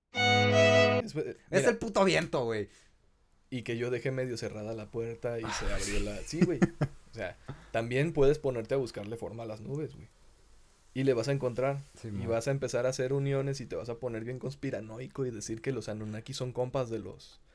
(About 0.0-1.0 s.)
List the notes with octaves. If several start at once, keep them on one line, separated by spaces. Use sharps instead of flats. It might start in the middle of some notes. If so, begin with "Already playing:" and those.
G#2 G#3 B3 F#5
E5